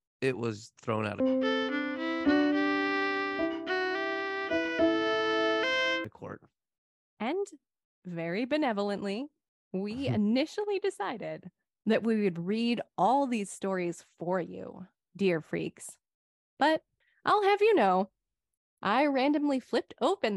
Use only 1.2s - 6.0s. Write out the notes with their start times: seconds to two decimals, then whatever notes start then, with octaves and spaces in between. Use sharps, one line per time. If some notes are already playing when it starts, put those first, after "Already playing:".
Already playing: C4
1.42 A4
1.70 D4
1.98 E4
2.26 D4 F#4
2.54 G4
3.39 E4
3.66 F#4
3.95 G4
4.51 E4 B4
4.79 E4 A4
5.63 C5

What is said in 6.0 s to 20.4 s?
of court. And very benevolently, we initially decided that we would read all these stories for you, dear freaks. But I'll have you know, I randomly flipped open